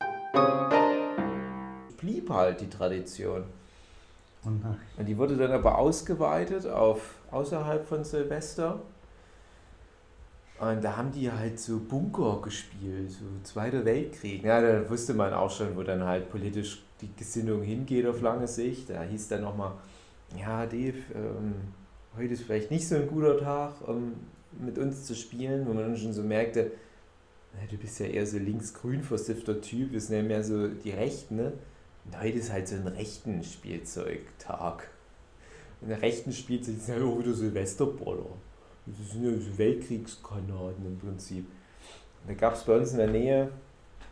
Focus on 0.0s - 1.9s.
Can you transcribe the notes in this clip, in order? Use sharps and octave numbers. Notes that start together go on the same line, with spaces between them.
G5
C#3 C4 C#5 C#6 D#6
D4 A#4 C5 D#5 A5 A#5
C2